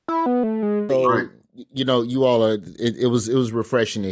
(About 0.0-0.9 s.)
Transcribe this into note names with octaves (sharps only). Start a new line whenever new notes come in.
E4
B3
A3
G#3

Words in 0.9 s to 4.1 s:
so, Right. You know, you all are, it, it was, it was refreshing to